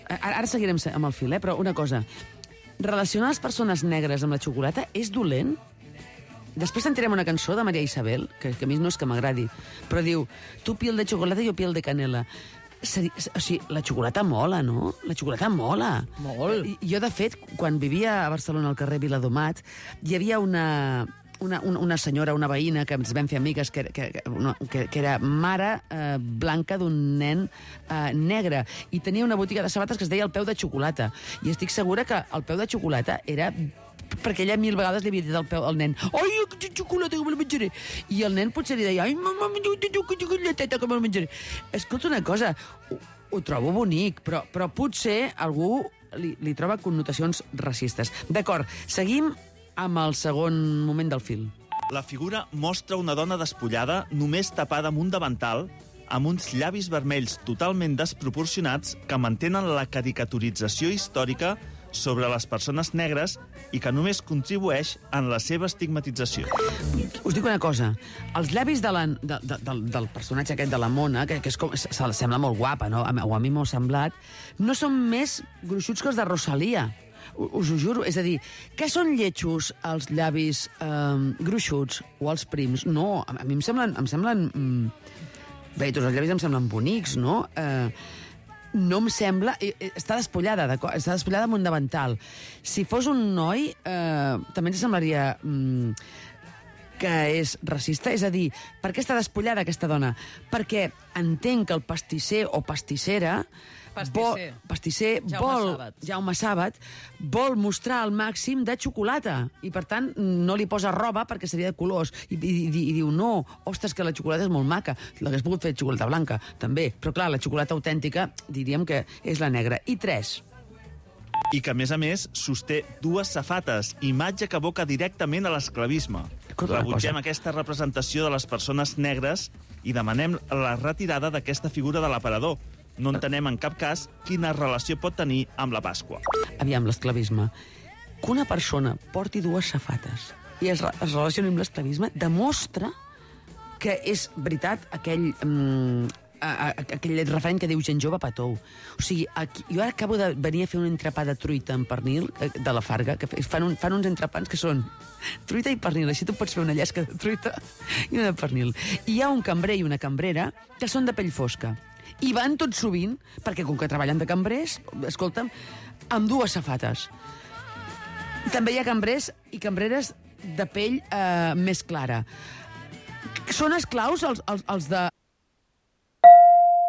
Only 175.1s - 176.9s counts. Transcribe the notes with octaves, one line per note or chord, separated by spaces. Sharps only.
F5